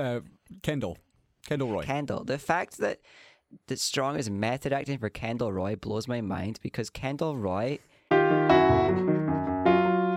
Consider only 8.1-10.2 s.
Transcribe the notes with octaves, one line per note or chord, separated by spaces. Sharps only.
D#3 F4 G4
D#3
F#2 E4 F#4
G1
F#3
D#3
F#2
F#2
F#3 F4
F#3